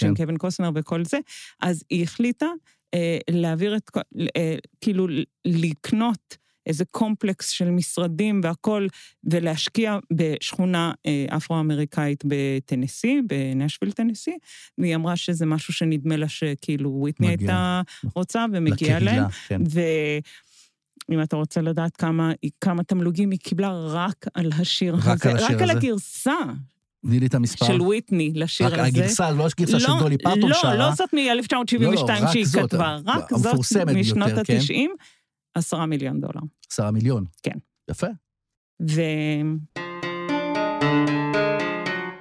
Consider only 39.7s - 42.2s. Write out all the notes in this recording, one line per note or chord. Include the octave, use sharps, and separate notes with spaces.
F3
F3
D4
G#3
D3
D3
G#3
F3
F#3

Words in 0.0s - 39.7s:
כן. עם קווין קוסנר וכל זה, אז היא החליטה uh, להעביר את, כל- uh, כאילו לקנות איזה קומפלקס של משרדים והכול, ולהשקיע בשכונה uh, אפרו-אמריקאית בטנסי, בנשוויל טנסי, והיא אמרה שזה משהו שנדמה לה שכאילו וויטני מגיע. הייתה רוצה ומגיע לקהילה, להם. כן. ואם אתה רוצה לדעת כמה, כמה תמלוגים היא קיבלה רק על השיר רק הזה, על השיר רק על הזה? הגרסה תני לי את המספר. של וויטני לשיר רק הזה. הגרסה, לא הגרסה של דולי פרטון שרה. לא, לא זאת מ-1972 לא, לא, רק שהיא זאת, כתבה, רק זאת משנות ביותר, כן? ה-90, עשרה מיליון דולר. עשרה מיליון. כן. יפה. וכן,